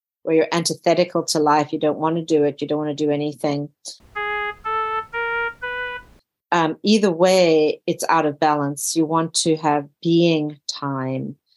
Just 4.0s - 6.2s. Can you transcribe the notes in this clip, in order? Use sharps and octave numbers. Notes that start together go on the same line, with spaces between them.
G#4
A4
A#4
B4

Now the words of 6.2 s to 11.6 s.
Um, either way, it's out of balance. You want to have being time